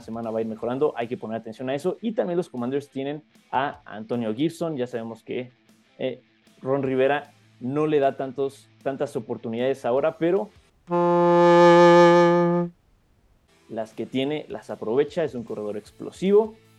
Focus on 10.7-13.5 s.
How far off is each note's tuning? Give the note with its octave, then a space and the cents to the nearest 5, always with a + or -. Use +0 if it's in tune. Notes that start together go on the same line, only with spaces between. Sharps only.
F3 -15